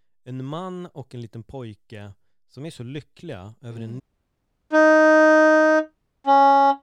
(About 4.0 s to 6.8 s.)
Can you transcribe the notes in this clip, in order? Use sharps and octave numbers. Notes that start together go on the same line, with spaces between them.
D#4
C#4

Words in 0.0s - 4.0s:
en man och en liten pojke som är så lyckliga över den Mm.